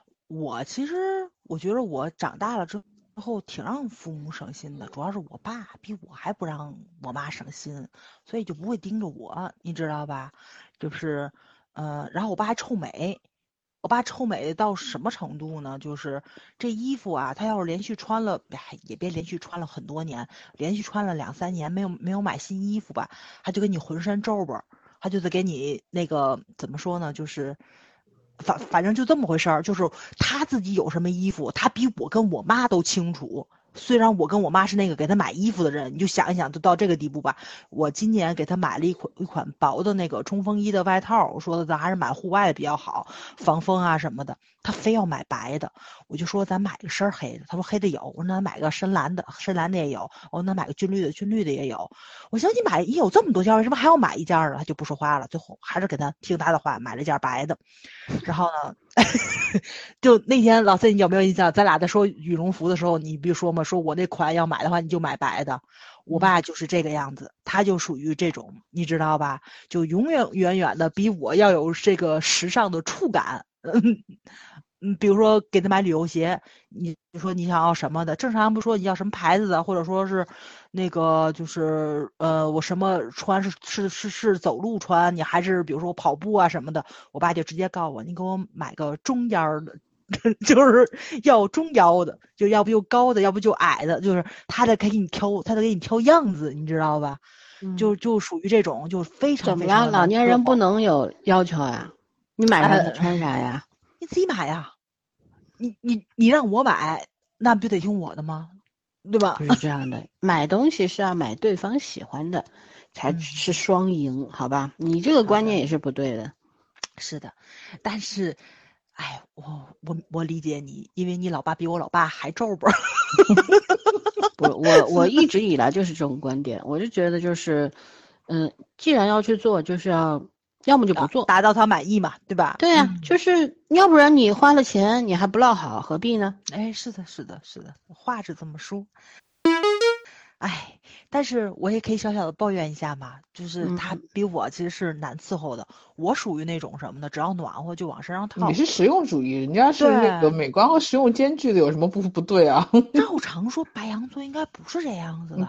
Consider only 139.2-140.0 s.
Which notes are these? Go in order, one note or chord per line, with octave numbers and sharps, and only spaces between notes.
E4
G#4
A#4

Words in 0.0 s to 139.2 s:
我其实我觉得我长大了之后挺让父母省心的，主要是我爸比我还不让我妈省心，所以就不会盯着我，你知道吧？就是，呃，然后我爸还臭美，我爸臭美到什么程度呢？就是这衣服啊，他要是连续穿了，也别连续穿了很多年，连续穿了两三年没有没有买新衣服吧，他就给你浑身皱巴。他就得给你那个怎么说呢？就是反反正就这么回事儿，就是他自己有什么衣服，他比我跟我妈都清楚。虽然我跟我妈是那个给他买衣服的人，你就想一想，就到这个地步吧。我今年给他买了一款一款薄的那个冲锋衣的外套，我说的咱还是买户外的比较好，防风啊什么的。他非要买白的，我就说咱买个深黑的。他说黑的有，我说那买个深蓝的，深蓝的也有。我说那买个军绿的，军绿的也有。我说你买，你有这么多件，为什么还要买一件儿？他就不说话了。最后还是给他听他的话，买了件白的。然后呢，就那天老三，你有没有印象？咱俩在说羽绒服的时候，你不说嘛，说我那款要买的话，你就买白的。我爸就是这个样子，他就属于这种，你知道吧？就永远远远的比我要有这个时尚的触感。嗯嗯，比如说给他买旅游鞋，你你说你想要什么的？正常不说你要什么牌子的，或者说是那个就是呃，我什么穿是是是是走路穿，你还是比如说我跑步啊什么的，我爸就直接告诉我，你给我买个中腰的，就是要中腰的，就要不就高的，要不就矮的，就是他得给你挑，他得给你挑样子，你知道吧？就就属于这种，就非常怎么样？老年人不能有要求呀？你买啥你穿啥呀？你自己买呀！你你你让我买，那不就得听我的吗？对吧？不是这样的， 买东西是要买对方喜欢的，才是双赢，好吧？你这个观念也是不对的。是的，但是，哎，我我我理解你，因为你老爸比我老爸还皱巴。不， 我我一直以来就是这种观点，我就觉得就是，嗯，既然要去做，就是要。要么就不做，达到他满意嘛，对吧？对呀，就是要不然你花了钱，你还不落好，何必呢？哎，是的，是的，是的，话是这么说，